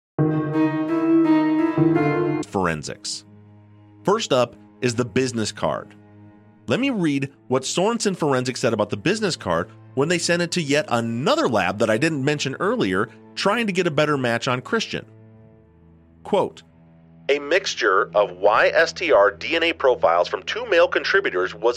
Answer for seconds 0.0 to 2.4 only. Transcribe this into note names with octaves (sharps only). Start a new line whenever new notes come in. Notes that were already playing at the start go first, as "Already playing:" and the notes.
D#3
D#4
E4
D#4
E4
D#3
D3 F4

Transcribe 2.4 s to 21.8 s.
Forensics. First up is the business card. Let me read what Sorenson Forensics said about the business card when they sent it to yet another lab that I didn't mention earlier, trying to get a better match on Christian. Quote, a mixture of YSTR DNA profiles from two male contributors was